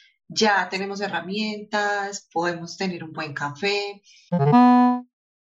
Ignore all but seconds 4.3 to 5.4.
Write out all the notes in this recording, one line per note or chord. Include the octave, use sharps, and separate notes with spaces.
F3
C#3
D3
B3